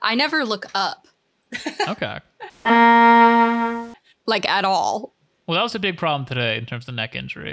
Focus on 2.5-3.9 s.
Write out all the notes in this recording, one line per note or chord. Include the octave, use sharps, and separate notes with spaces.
A#3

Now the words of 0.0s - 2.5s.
I never look up Okay.